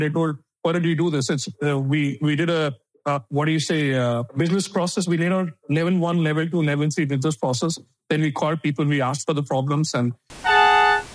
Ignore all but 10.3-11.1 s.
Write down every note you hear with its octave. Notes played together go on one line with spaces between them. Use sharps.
G#4 F#5 A5